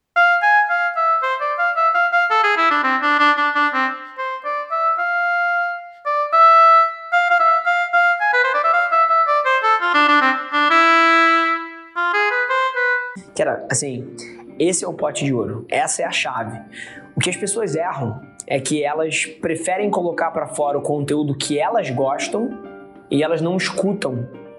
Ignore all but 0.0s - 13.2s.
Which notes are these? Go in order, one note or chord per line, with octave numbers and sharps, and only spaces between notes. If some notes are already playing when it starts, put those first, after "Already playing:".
F5
G#5
F5
E5
C5
D5
F5
E5
F5
F5
A4
G#4
E4
D4
C4
D4
D4
D4
D4
C4
C5
D5
E5
F5
D5
E5
F5
F5
E5
F5
F5
G#5
B4
C5
D5
E5
F5
E5
E5
D5
C5
A4
F4
D4
D4
C4
D4
E4
F4
G#4
B4
C5
B4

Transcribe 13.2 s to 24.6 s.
Que era, assim, esse é o pote de ouro. Essa é a chave. O que as pessoas erram é que elas preferem colocar para fora o conteúdo que elas gostam e elas não escutam